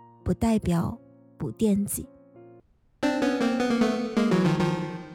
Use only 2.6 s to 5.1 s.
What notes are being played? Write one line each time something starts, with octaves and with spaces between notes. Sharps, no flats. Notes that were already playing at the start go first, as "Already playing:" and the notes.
C4 D4
B3 C#4
A#3 C4
B3
A#3
A3 B3
G#3 A#3
E3 F#3
D#3 F3
D#3 F3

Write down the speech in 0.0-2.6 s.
不代表不惦记；